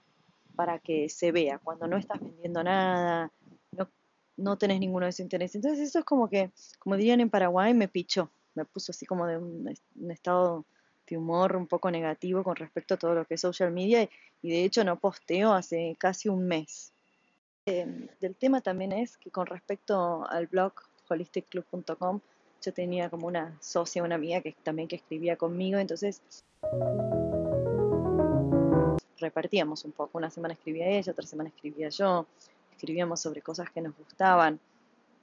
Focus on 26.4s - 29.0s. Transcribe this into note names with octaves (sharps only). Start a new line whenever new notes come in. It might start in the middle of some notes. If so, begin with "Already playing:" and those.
D#5
B2 C#5
E5
D#5
G#3
E5
E2 E5
E2 D#5
D#5
B2 C#5
A#4
G#3
G#4
E2 E4
F#4
E2
D#4
C#3
E3 C#4
D#2 B4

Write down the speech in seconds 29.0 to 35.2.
repartíamos un poco. Una semana escribía ella, otra semana escribía yo, escribíamos sobre cosas que nos gustaban.